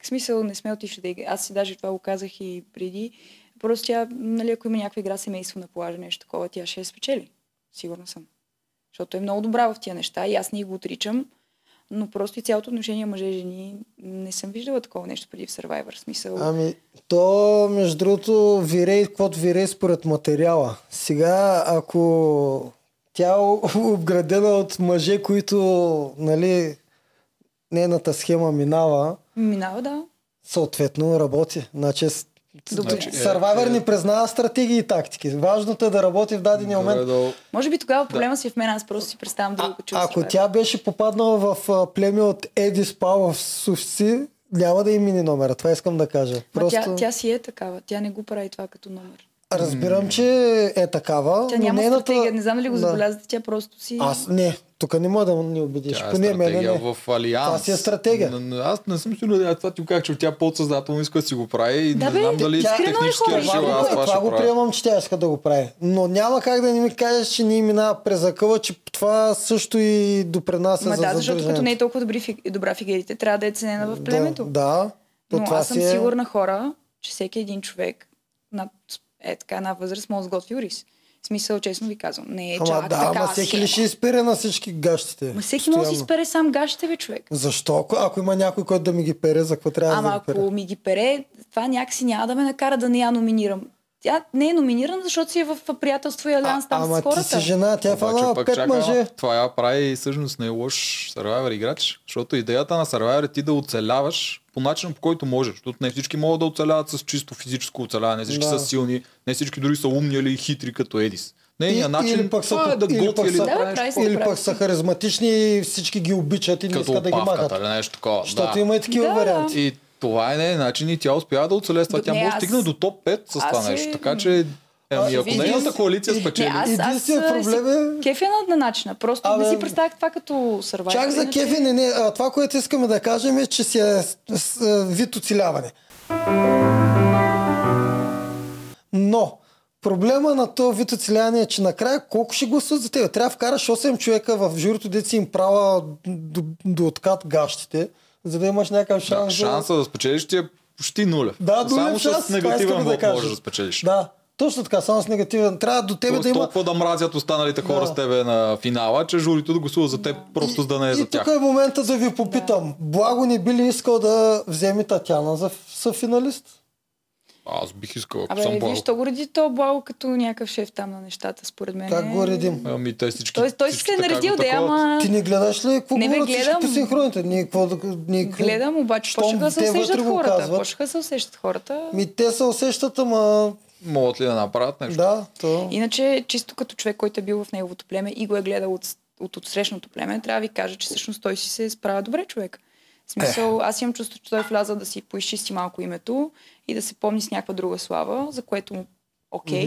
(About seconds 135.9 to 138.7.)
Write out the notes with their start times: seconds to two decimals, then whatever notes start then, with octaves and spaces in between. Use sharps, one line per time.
136.10 E4
136.27 G3
136.44 C4
136.61 A2
136.78 E4
136.95 G3
137.13 G4
137.29 G3
137.47 D4
137.64 B2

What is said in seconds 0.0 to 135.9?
В смисъл не сме отишли да. Аз си даже това го казах и преди. Просто тя, нали, ако има някаква игра семейство на плажа, нещо такова, тя ще я спечели. Сигурна съм. Защото е много добра в тия неща и аз не го отричам. Но просто и цялото отношение мъже и жени не съм виждала такова нещо преди в Survivor. Смисъл. Ами, то, между другото, вирей, каквото вирей според материала. Сега, ако тя е обградена от мъже, които, нали, нейната схема минава, Минава, да. съответно работи. Значи, Добре. Значи, е, Survivor е- не признава стратегии и тактики. Важното е да работи в дадения момент. Горе-долу. Може би тогава проблема си е в мен, аз просто си представям друго чувство. ако тя беше попаднала в а, племе от Еди Спал в Суфси, няма да им мини номера. Това искам да кажа. Ма Просто тя, тя си е такава. Тя не го прави това като номер. разбирам, че е такава. Тя няма нейната... стратегия. Не знам дали го Да. забелязате. Тя просто си... Аз не, тук не мога да ни убедиш. Тя е мене не. в Алианс. Това си е стратегия. Н- Аз не съм сигурен, аз това ти го казах, че тя подсъзнателно иска да си го прави и Да, не бе, знам дали тя- технически е Това, решила, го, аз това, това го приемам, че тя иска да го прави. Но няма как да не ми кажеш, че ни минава през акъла, че това също и допринася Ма за да, защото като не е толкова добри, добра в игрите, трябва да е ценена в племето. Да, да. Но аз съм е... сигурна хора, че всеки един човек над е така една възраст може да сготви рис. В смисъл, честно ви казвам. Не е Ама чак да, така ама всеки схема. ли ще изпере на всички гащите? Ма всеки може да си изпере сам гащите, бе, човек. Защо? Ако, ако има някой, който да ми ги пере, за какво трябва Ама да ги пере? ако ми ги пере, това някакси няма да ме накара да не я номинирам. Тя не е номинирана, защото си е в приятелство и алианс там ама с хората. ти си жена, тя е фанала пет чакай, мъже. Това я прави всъщност не е лош Survivor играч, защото идеята на Survivor е ти да оцеляваш по начина по който можеш, защото не всички могат да оцеляват с чисто физическо оцеляване, не всички Да. са силни, не всички дори са умни или хитри като Едис. Нейният И- начин или пък са, е да или готви пък са, да или пък са харизматични и всички ги обичат и не като искат да ги махат. или нещо такова. Защото да. има и такива Да, варианти. И това е не начин и тя успява да оцелее това. Тя не, може да аз- стигне до топ 5 с това аз е- нещо. Така че, ами, ако виждам- нейната коалиция спечели, Не, аз, Единственият проблем е- си кефя на, на начина. Просто Абе, не си представях това като Survivor. Чак за кефи, не, не, а, това, което искаме да кажем е, че си е с, с, а, вид оцеляване.